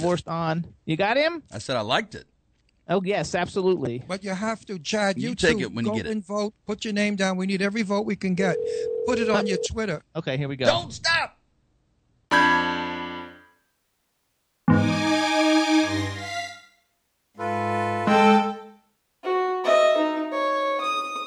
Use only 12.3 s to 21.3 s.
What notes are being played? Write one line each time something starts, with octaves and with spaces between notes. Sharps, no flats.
F2 D4 B5 G6 G#6
E2 G#2 D#4 G#5 D6
G2 C6 A#6
F5 B6
G#2 F4 A4 B4
G#3 A4 D#5 G5 E6
F#4
D#5 E5
D#4
C#5
D#6